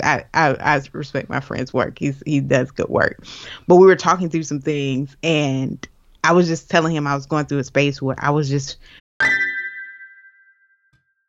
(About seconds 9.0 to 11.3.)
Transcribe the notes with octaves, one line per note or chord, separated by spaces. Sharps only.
G6 A6 B6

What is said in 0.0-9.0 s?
I, I I respect my friend's work. He's he does good work. But we were talking through some things, and I was just telling him I was going through a space where I was just